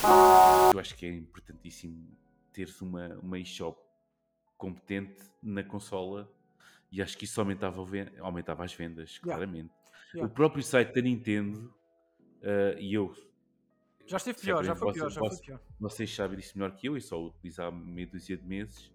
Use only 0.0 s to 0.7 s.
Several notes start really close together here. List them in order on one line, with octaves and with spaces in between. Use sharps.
G#3 F#4 F#3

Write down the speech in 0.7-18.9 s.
Eu acho que é importantíssimo teres uma, uma eShop competente na consola e acho que isso aumentava, aumentava as vendas, claramente. Yeah. O próprio site da Nintendo, eh, e eu Já esteve pior, já foi pior, já foi pior. vocês sabem disso melhor que eu, eu só há meia dúzia de meses.